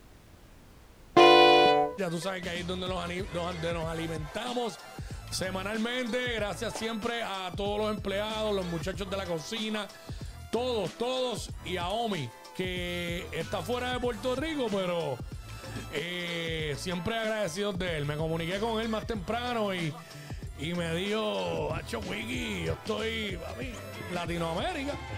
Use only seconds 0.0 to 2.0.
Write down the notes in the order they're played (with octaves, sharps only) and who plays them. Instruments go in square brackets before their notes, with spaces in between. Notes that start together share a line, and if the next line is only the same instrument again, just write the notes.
[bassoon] D3 [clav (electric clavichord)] F4 [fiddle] B4 [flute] F#5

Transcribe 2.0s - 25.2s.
Ya tú sabes que ahí es donde nos, ani- donde nos alimentamos semanalmente. Gracias siempre a todos los empleados, los muchachos de la cocina, todos, todos. Y a Omi, que está fuera de Puerto Rico, pero eh, siempre agradecidos de él. Me comuniqué con él más temprano y, y me dijo, Hacho Wiki, yo estoy, papi, Latinoamérica.